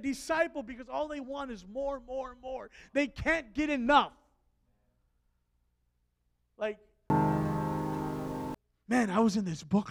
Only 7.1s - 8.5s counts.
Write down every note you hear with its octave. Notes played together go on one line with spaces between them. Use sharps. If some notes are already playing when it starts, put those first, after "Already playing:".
Already playing: F2 C3 D#3 G#3 A5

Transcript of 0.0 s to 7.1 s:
disciple because all they want is more and more and more. They can't get enough. Like